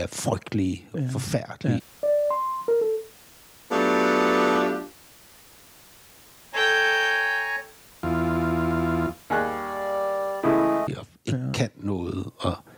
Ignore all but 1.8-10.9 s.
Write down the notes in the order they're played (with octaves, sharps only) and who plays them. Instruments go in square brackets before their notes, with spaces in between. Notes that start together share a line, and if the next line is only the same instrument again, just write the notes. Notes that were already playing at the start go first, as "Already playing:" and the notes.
[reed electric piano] D5
C6
A#4
A4
[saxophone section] F#3 A3 B3 D4 F4 G4
[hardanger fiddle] A4 G5 [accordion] C#5 G#5 A#5
[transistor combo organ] E2 F4
[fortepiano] D#2 G#4 F#6 [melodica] G3 D5
[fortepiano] A2 C#3 E3 [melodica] G#3 A3 D#5